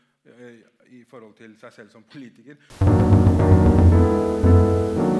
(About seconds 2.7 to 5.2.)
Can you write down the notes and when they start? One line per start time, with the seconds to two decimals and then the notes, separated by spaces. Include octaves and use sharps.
2.81 G2
2.86 G#2 D#3 F#3 A#3 D4
2.99 G#2
3.12 G2
3.26 F#2
3.39 G2 D#3 F#3 A#3 D4
3.51 F#2
3.66 E2
3.78 F2
3.92 G#3 B3 E4 A4
4.43 F#2 G#3 B3 E4 A4
4.96 D#3 F#3 A#3 D4